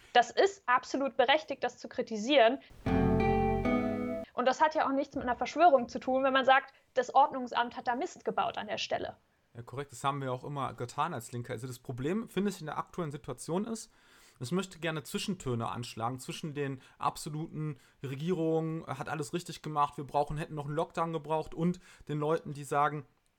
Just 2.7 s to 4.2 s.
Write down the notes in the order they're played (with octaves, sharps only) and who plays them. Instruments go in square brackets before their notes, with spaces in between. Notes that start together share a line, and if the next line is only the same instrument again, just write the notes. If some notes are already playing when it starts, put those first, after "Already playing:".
[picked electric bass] F#1 [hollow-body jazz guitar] F#2 C3 [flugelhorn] A3
[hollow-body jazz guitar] G4
[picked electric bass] G#2 [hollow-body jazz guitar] B3 [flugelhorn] E5